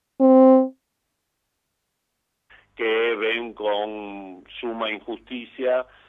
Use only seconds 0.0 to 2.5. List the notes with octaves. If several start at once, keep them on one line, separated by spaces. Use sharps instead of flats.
C4